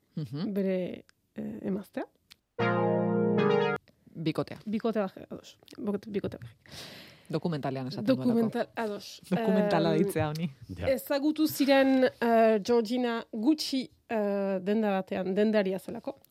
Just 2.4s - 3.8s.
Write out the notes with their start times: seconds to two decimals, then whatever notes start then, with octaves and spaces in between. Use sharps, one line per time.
2.58 A#2 F3 G#3 A#4
3.37 D3 G3 G#4
3.49 A#4
3.60 G#4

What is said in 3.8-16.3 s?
Bikotea, Bikote bat, ados. Bikote, bikote bat. Dokumentalean esaten duelako. Dokumental, ados. Dokumentala Em, ditzea honi. Ja. Ezagutu ziren uh, Georgina gutxi uh, denda batean, dendaria zelako.